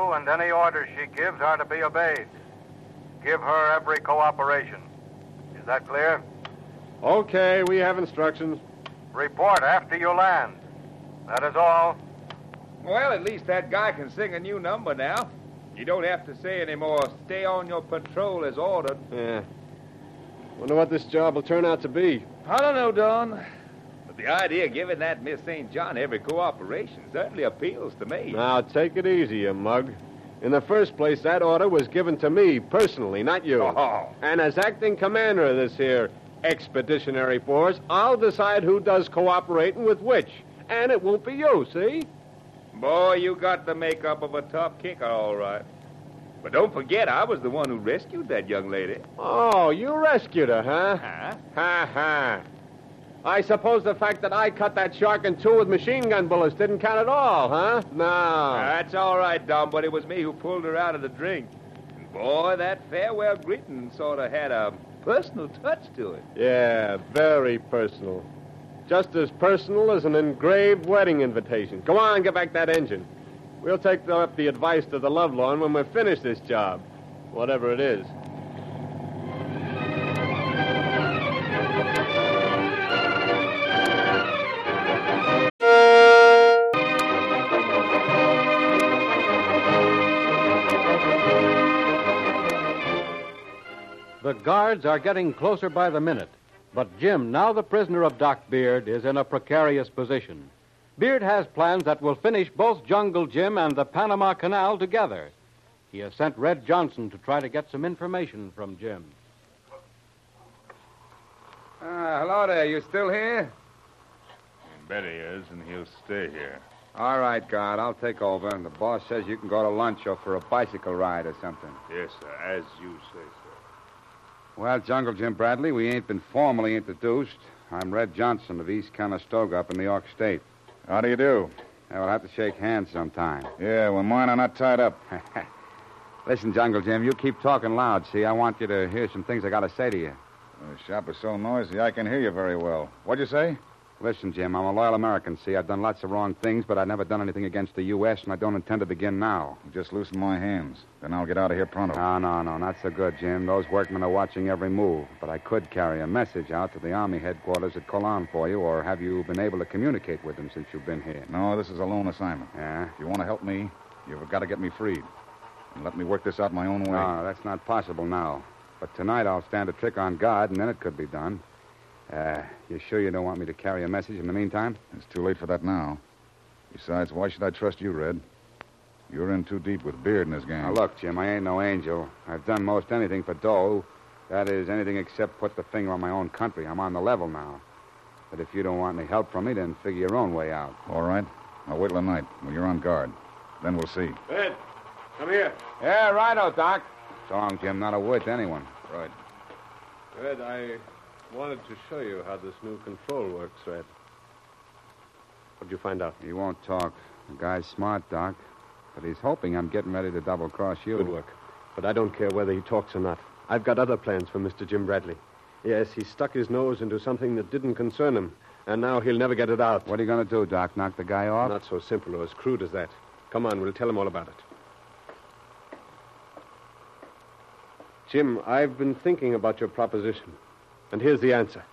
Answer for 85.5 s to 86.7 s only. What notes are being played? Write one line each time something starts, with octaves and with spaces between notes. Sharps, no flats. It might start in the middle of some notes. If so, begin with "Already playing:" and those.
A#4 F5